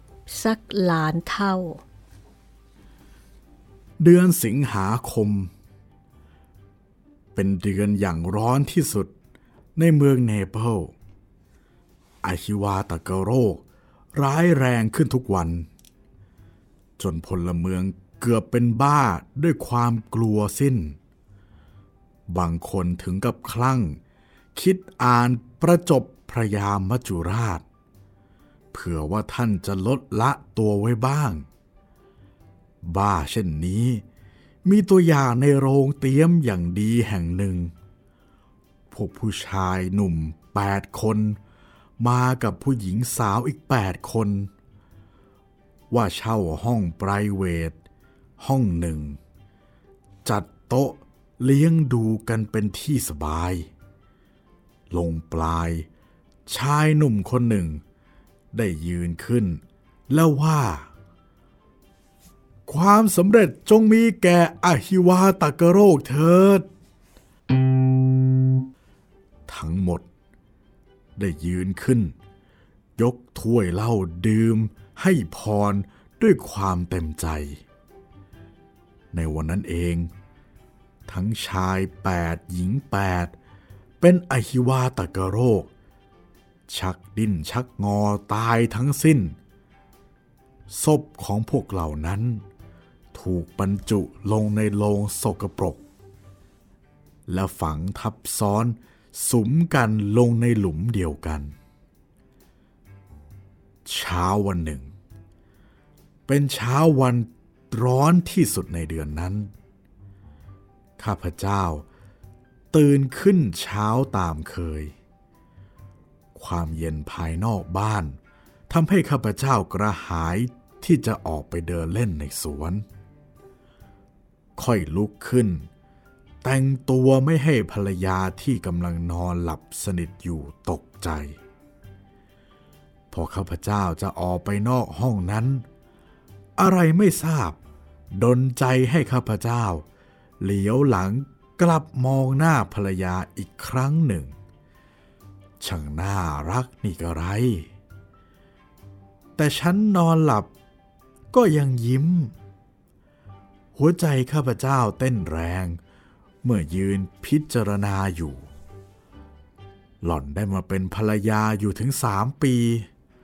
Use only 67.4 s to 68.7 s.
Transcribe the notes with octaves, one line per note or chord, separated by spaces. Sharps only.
C3